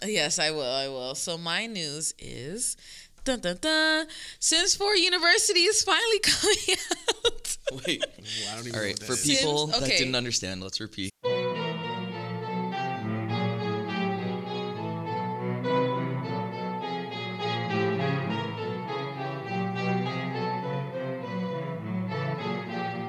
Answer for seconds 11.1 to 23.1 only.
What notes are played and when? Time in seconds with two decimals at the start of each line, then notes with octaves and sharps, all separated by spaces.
11.24 B2 F#3 B4
11.54 A2 E3 A#4
11.83 A#2 F#3 A#4
12.13 A#2 F3 A4
12.42 B2 F#3 A4
12.71 C3 G4
12.76 F3
13.00 A2 F3
13.30 A#2 F#3 G#4
13.59 F#3 G#4
13.63 A2
13.88 A2 F#3 G4
14.18 B2 F#3 G#4
14.47 B2 F#3 G#4
14.76 A2 E3 A4
15.06 B2 F#3 A4
15.35 B2 F#3
15.64 C3 D#3 F#3 B4
15.94 C3 E3
16.23 A#2 F#3 A4
16.52 B2 F#3 A4
16.82 C3 F3 G#4
17.11 A#2 F#3 G#4
17.40 A#2 F3 G#4
17.70 A2 F3 G4
17.99 C#3 F3 G#4
18.28 A2 E3 A#4
18.58 B2 F#3 A4
18.87 C#3 E3 G#4
19.16 C#3 E3 G4
19.46 A#2 F#3 G4
19.75 B2 F#3 G4
20.05 C3 F3 G#4
20.34 B2 F#3 A4
20.63 C#3 F#3 B4
20.93 C3 F3 C5
21.22 A#2 F#3 B4
21.51 C#3 E3
21.80 A2 F#3
22.09 C#3 E3 A4
22.39 A#2 F#3 G#4
22.69 A#2 F3 G4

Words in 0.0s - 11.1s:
Yes, I will. I will. So my news is. Dun, dun, dun. Sims 4 University is finally coming out. Wait. Well, I don't even All know right, what for is. people Sims- that didn't understand, let's repeat.